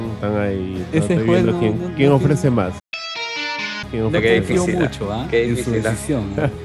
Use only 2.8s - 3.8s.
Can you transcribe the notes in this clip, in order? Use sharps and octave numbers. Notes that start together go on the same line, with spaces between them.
E5
A#4
D4
G#3